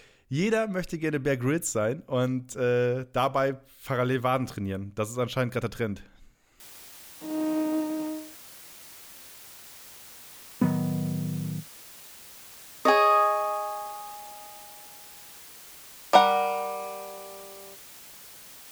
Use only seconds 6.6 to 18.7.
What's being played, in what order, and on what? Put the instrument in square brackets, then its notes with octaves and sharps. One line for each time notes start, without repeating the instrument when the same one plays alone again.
[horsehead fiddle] D#4
[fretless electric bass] A2 D#3 F#3 B3
[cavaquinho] G#4 C#5 D#5
[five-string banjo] G3 A#4 F#5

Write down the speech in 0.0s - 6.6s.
jeder möchte gerne Bear Grylls sein und äh, dabei parallel Waden trainieren. Das ist anscheinend gerade der Trend.